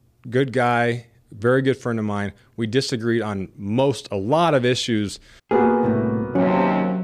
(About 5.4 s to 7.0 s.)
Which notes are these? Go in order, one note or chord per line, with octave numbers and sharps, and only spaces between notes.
A#3 B3 F#4 G#4
C2 A2 C3
D#2 C3 F#3 C#4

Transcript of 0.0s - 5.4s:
good guy, very good friend of mine. We disagreed on most, a lot of issues